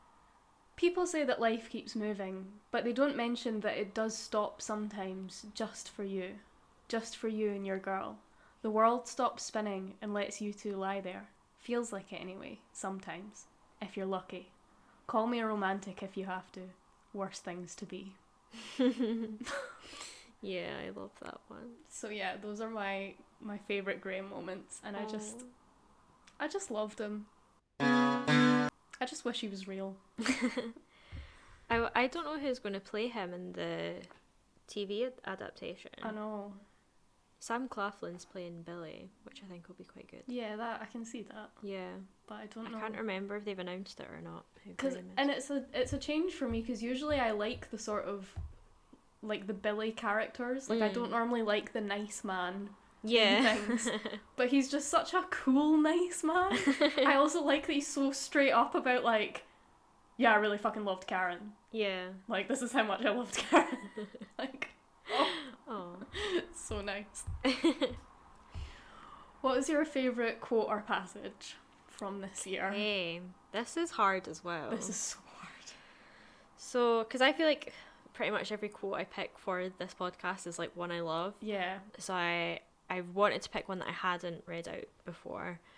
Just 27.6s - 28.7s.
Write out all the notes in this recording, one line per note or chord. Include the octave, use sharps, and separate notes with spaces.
C#3 B3
D3 B3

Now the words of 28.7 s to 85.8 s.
I just wish he was real. I, I don't know who's going to play him in the TV ad- adaptation. I know. Sam Claflin's playing Billy, which I think will be quite good. Yeah, that I can see that, Yeah, but I don't I know. can't remember if they've announced it or not. Cause, and it's a it's a change for me because usually I like the sort of like the Billy characters. Like I Mm. don't normally like the nice man, yeah, things. but he's just such a cool nice man. I also like that he's so straight up about like, yeah, I really fucking loved Karen. yeah. Like this is how much I loved Karen. like Oh, it's oh. so nice. what was your favorite quote or passage from this year? hey, this is hard as well. This is so hard. So, because I feel like pretty much every quote I pick for this podcast is like one I love. Yeah. So I I wanted to pick one that I hadn't read out before,